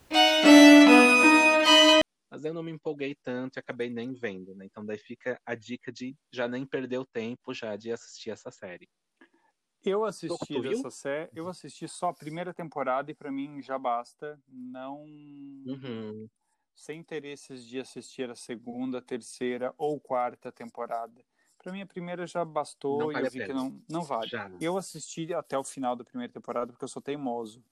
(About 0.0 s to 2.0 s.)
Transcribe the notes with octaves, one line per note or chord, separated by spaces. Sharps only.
D#4 F#5
D4 E5
B3 D#6
D#4
D#5 B5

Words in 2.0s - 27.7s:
Mas eu não me empolguei tanto e acabei nem vendo, né? Então daí fica a dica de já nem perder o tempo já de assistir essa série. Eu assisti dessa série, eu assisti só a primeira temporada e para mim já basta. Não. Uhum. Sem interesses de assistir a segunda, terceira ou quarta temporada. Para mim a primeira já bastou vale e eu vi que não, não vale. Já. Eu assisti até o final da primeira temporada porque eu sou teimoso.